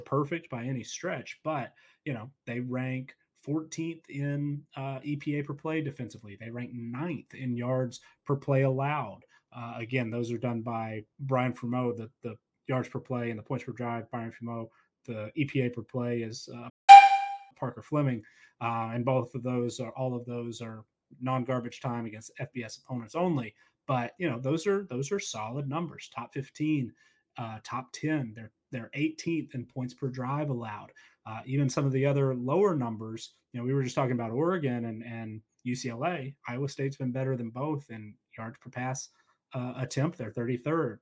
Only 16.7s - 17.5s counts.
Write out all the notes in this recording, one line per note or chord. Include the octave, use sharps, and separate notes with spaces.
G5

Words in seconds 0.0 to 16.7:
perfect by any stretch, but you know, they rank 14th in uh, EPA per play defensively. They rank ninth in yards per play allowed. Uh, again, those are done by Brian Fremeau, the, the yards per play and the points per drive. Brian Fremeau the EPA per play is uh,